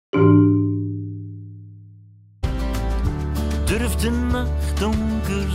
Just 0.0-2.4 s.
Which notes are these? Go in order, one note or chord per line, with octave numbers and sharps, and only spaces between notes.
G#2 E3 D4 G4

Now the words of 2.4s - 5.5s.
durft de nacht donker